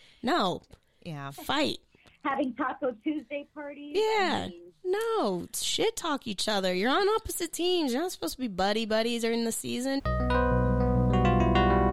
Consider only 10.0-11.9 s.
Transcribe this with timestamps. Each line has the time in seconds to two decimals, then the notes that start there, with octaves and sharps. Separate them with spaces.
10.05 B1 D#5
10.20 B3
10.30 B4
10.35 B3 C5
10.50 B1
10.65 G3
10.80 B3
10.95 B1
11.10 G3 F#4
11.25 B1 F4
11.40 B1 E4
11.55 G3 F#4
11.70 G3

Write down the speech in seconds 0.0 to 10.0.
No, Yeah. fight. Having Taco Tuesday parties. Yeah. I mean, No, shit talk each other. You're on opposite teams. You're not supposed to be buddy buddies during the season.